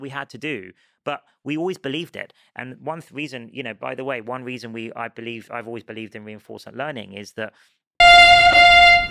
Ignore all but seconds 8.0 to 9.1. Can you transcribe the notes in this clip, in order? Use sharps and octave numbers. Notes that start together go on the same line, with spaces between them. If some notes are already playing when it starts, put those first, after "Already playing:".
Already playing: F5
F5